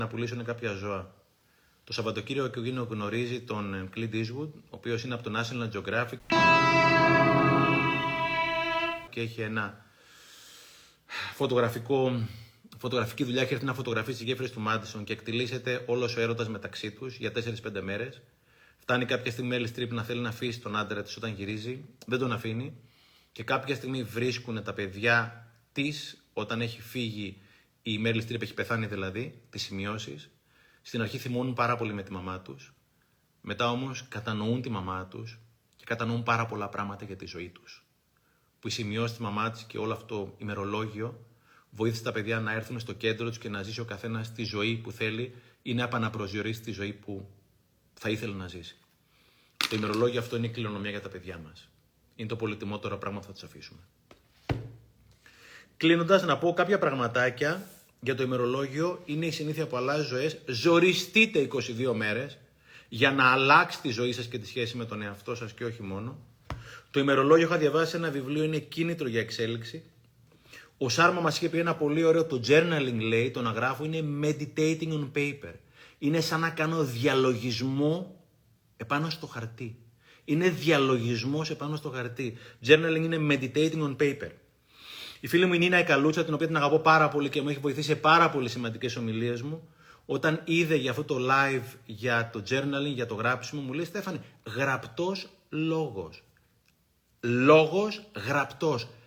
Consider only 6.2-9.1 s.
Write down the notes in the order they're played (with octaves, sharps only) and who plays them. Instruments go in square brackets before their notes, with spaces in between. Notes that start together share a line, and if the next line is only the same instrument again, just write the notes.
[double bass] F1 C#3 [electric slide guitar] E4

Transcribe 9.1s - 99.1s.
και έχει ένα φωτογραφικό φωτογραφική δουλειά, έχει έρθει να φωτογραφίσει τις γέφυρες του Μάντισον και εκτιλήσεται όλος ο έρωτας μεταξύ τους για 4-5 μέρες. Φτάνει κάποια στιγμή η Meryl Streep να θέλει να αφήσει τον άντρα της όταν γυρίζει, δεν τον αφήνει. Και κάποια στιγμή βρίσκουν τα παιδιά της όταν έχει φύγει η Meryl Streep, έχει πεθάνει δηλαδή, τις σημειώσεις. Στην αρχή θυμώνουν πάρα πολύ με τη μαμά τους. Μετά όμως κατανοούν τη μαμά τους και κατανοούν πάρα πολλά πράγματα για τη ζωή τους. Που οι σημειώσει της μαμά της και όλο αυτό το ημερολόγιο βοήθησε τα παιδιά να έρθουν στο κέντρο τους και να ζήσει ο καθένας τη ζωή που θέλει ή να επαναπροσδιορίσει τη ζωή που θα ήθελε να ζήσει. Το ημερολόγιο αυτό είναι η κληρονομιά για τα παιδιά μας. Είναι το πολυτιμότερο πράγμα που θα τους αφήσουμε. Κλείνοντας, να πω κάποια πραγματάκια για το ημερολόγιο. Είναι η συνήθεια που αλλάζει ζωές. Ζοριστείτε 22 μέρες για να αλλάξει τη ζωή σας και τη σχέση με τον εαυτό σας και όχι μόνο. Το ημερολόγιο είχα διαβάσει ένα βιβλίο, είναι κίνητρο για εξέλιξη. Ο Σάρμα μας είχε πει ένα πολύ ωραίο, το journaling λέει, το να γράφω είναι meditating on paper. Είναι σαν να κάνω διαλογισμό επάνω στο χαρτί. Είναι διαλογισμός επάνω στο χαρτί. Journaling είναι meditating on paper. Η φίλη μου η Νίνα Καλούτσα, την οποία την αγαπώ πάρα πολύ και μου έχει βοηθήσει σε πάρα πολύ σημαντικές ομιλίες μου, όταν είδε για αυτό το live για το journaling, για το γράψιμο, μου λέει Στέφανε, γραπτός λόγος. Λόγος γραπτός.